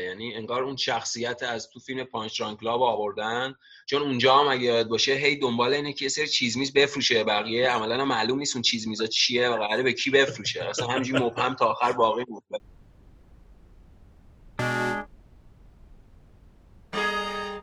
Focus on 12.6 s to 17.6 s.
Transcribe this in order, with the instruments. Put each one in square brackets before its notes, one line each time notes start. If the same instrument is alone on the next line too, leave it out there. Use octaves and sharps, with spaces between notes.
[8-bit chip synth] B2 [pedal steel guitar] G#3 D4
[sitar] G3 G#4 [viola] D#5 A#5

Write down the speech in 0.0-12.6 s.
یعنی انگار اون شخصیت از تو فیلم پانچ آوردن. چون اونجا هم اگه یاد باشه هی دنبال اینه که یه سری چیز میز بفروشه. بقیه عملا معلوم نیست اون چیز میزا چیه و قراره به کی بفروشه. اصلا همینجوری مبهم تا آخر باقی بود.